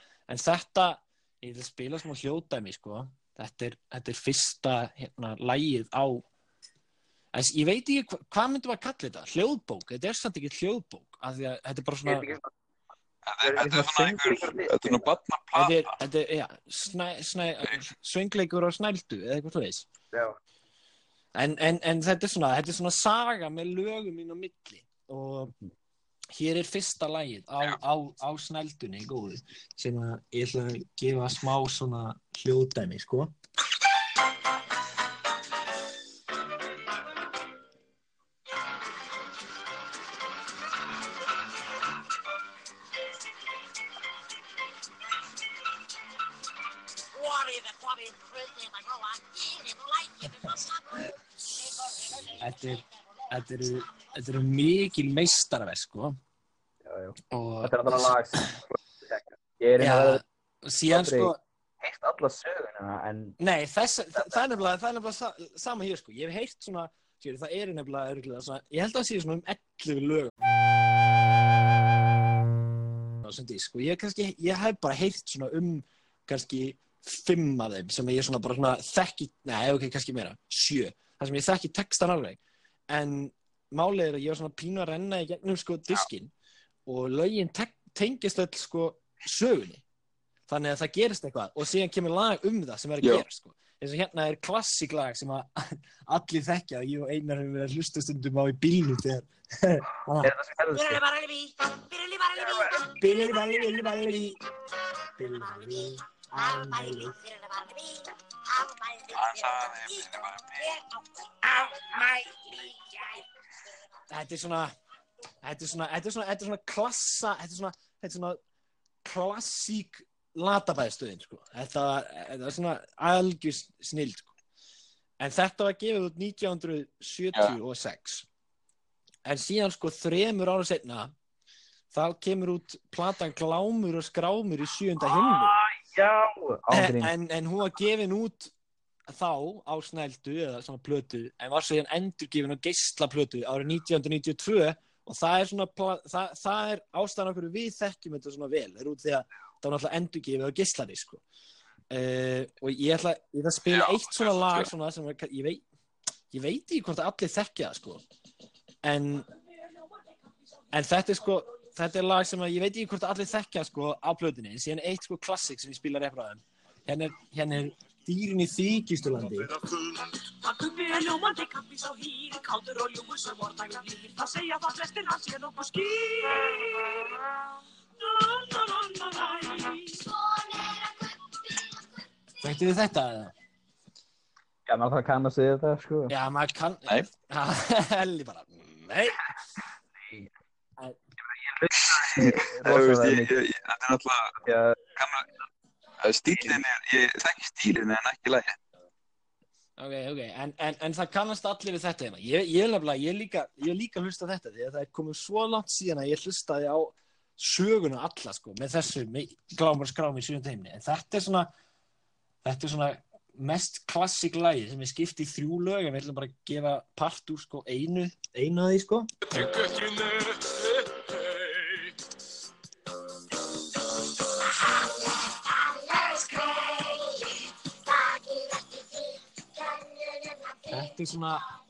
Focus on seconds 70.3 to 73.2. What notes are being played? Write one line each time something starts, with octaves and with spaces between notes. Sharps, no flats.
A#2 G5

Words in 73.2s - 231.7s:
á þessum disk og ég, kannski, ég hef bara heyrt svona um kannski fimm af þeim sem ég svona bara svona þekki, nei ok, kannski meira, sjö, það sem ég þekki textan alveg, en málið er að ég var svona pínu að renna í gegnum sko diskin og lögin te tengist öll sko sögunni þannig að það gerist eitthvað og síðan kemur lag um það sem er að Já. gera sko. eins og hérna er klassík lag sem að allir þekkja og ég og Einar hefur verið að hlusta stundum á í bílnum þegar er þetta sem hefðu Birli sko barli bí, birli barli bí, Billi balli, billi balli Billi barli balli bí, afmæli, birli barli bí, afmæli, Hann birli sagði, barli bí, birli barli bí. ég á afmæli, ég. Þetta er svona Þetta er svona, þetta er svona, þetta er svona klassa Þetta er svona, þetta er svona klassík latabæðstöðin sko. þetta, var- þetta er svona algjör snild sko. en þetta var gefið út 1976 en síðan sko þremur ára setna þá kemur út platan Glámur og skrámur í sjönda himnu já en, en, en hún var gefin út þá á snældu eða svona plötu en var svo hérna endur gefin á geislaplötu árið 1992 og það er það, það er ástæðan okkur við þekkjum þetta svona vel. Það er út því að það var náttúrulega endur gefið á geislari sko. uh, og ég ætla, ég ætla að spila Já, eitt svona lag svona sem er, ég, veit, ég veit ekki hvort allir þekkja það sko. en en þetta er sko þetta er lag sem að ég veit ekki hvort allir þekkja sko á plötunni, en síðan eitt sko klassik sem ég spila refraðum hérna er, hérna er dýrin í þykistulandi Það kummi er ljómandi kaffis á hýr, kátur og ljúfur sem vortægum líf. Það segja það flestir hans sé nokkuð skýr. Na, na, na, na, na, Þekktu þið þetta? eða? já maður það kann að segja þetta sko Já, maður kann Nei. Helli bara, nei rosalega ég- mikið. ég- ég- Þetta er náttúrulega Já, gamla Stílinn er, ég þekki stílinn en ekki lagi Ok, ok, en, en, en það kannast allir við þetta hérna. Ég, ég, nefnilega, ég, líka, ég líka hlusta þetta því að það er komið svo langt síðan að ég hlustaði á söguna alla sko með þessu glámar skrám í sjöfum heimni en þetta er svona þetta er svona mest klassik lagi sem er skipt í þrjú lög en við ætlum bara að gefa part úr sko einu einu af því sko þetta er svona